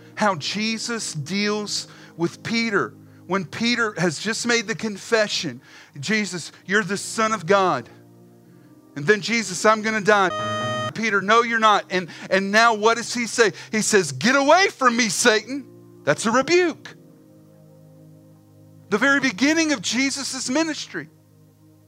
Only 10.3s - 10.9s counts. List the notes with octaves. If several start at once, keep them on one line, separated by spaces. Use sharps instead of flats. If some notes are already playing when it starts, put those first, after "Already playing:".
Already playing: G#2 D#5
A2
B2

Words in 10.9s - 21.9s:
Peter, no, you're not. And, and now what does he say? He says, Get away from me, Satan. That's a rebuke. The very beginning of Jesus' ministry.